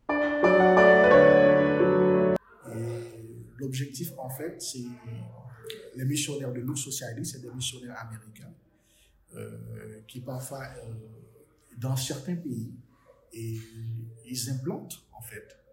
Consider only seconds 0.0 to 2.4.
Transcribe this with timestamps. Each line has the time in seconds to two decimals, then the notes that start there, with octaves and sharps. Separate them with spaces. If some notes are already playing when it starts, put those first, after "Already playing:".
0.09 D4 D5
0.43 F#3 D5
0.60 F#5
0.77 A3 D5
1.04 B4
1.11 D3 C#5
1.45 D4
1.80 F#3
2.14 A3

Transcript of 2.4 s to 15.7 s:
Et l'objectif, en fait, c'est les missionnaires de Look Society, c'est des missionnaires américains euh, qui parfois, euh, dans certains pays, et ils implantent en fait